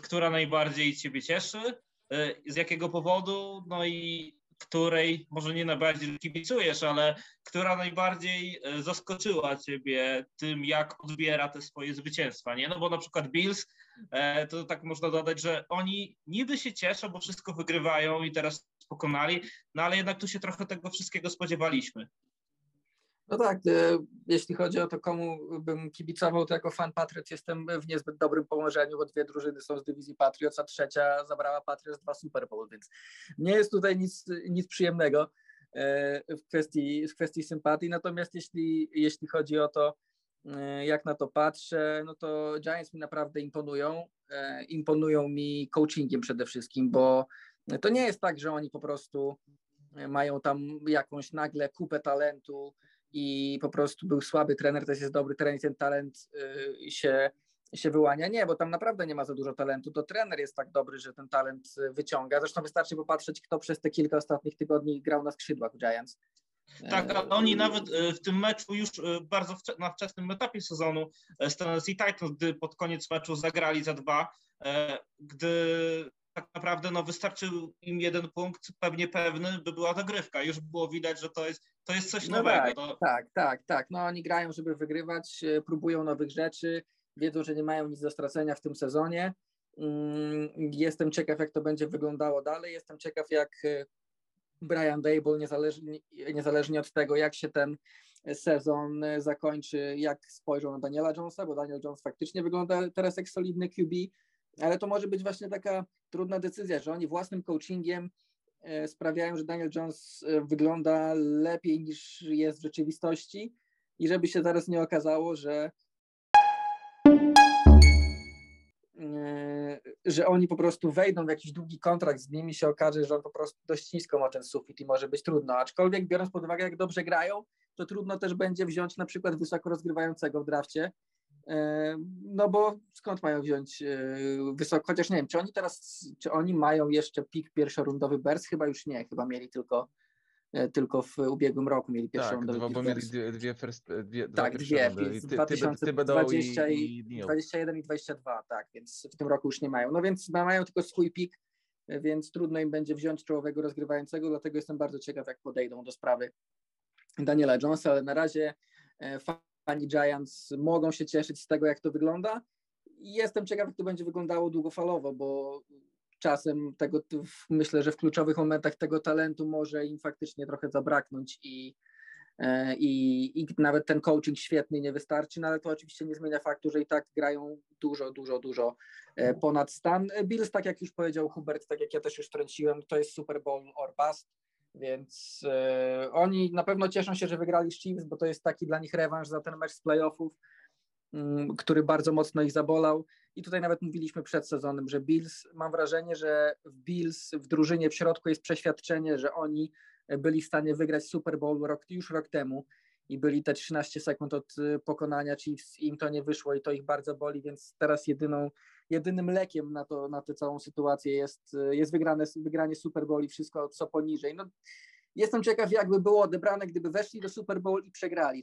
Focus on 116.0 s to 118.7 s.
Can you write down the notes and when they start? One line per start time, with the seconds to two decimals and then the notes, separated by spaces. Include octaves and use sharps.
116.34 G#5
117.06 D4
117.36 G#5
117.66 D2
117.82 C#7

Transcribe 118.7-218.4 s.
E, że oni po prostu wejdą w jakiś długi kontrakt z nimi, się okaże, że on po prostu dość nisko ma ten sufit i może być trudno. Aczkolwiek biorąc pod uwagę, jak dobrze grają, to trudno też będzie wziąć na przykład wysoko rozgrywającego w drafcie, no bo skąd mają wziąć e, wysoko, chociaż nie wiem, czy oni teraz, czy oni mają jeszcze pik pierwszorundowy Bears? Chyba już nie, chyba mieli tylko E, tylko w ubiegłym roku mieli pierwszą tak, dwa, bo mieli dwie, dwie, first, dwie Tak, dwie, ty, 2020 i, i 21 i 22, tak, więc w tym roku już nie mają. No więc mają tylko swój pik, e, więc trudno im będzie wziąć czołowego rozgrywającego, dlatego jestem bardzo ciekaw, jak podejdą do sprawy Daniela Jonesa, ale na razie fani Giants mogą się cieszyć z tego, jak to wygląda. Jestem ciekaw, jak to będzie wyglądało długofalowo, bo czasem tego, myślę, że w kluczowych momentach tego talentu może im faktycznie trochę zabraknąć i, e, i, i nawet ten coaching świetny nie wystarczy, no ale to oczywiście nie zmienia faktu, że i tak grają dużo, dużo, dużo e, ponad stan. Bills, tak jak już powiedział Hubert, tak jak ja też już trąciłem, to jest Super Bowl or bust, więc e, oni na pewno cieszą się, że wygrali z Chiefs, bo to jest taki dla nich rewanż za ten mecz z playoffów, Mm, który bardzo mocno ich zabolał. I tutaj nawet mówiliśmy przed sezonem, że Bills, mam wrażenie, że w Bills, w drużynie w środku jest przeświadczenie, że oni byli w stanie wygrać Super Bowl rok, już rok temu i byli te 13 sekund od y, pokonania Chiefs im to nie wyszło i to ich bardzo boli, więc teraz jedyną, jedynym lekiem na, to, na tę całą sytuację jest, jest wygrane, wygranie Super Bowl i wszystko co poniżej. No, jestem ciekaw, jakby było odebrane, gdyby weszli do Super Bowl i przegrali.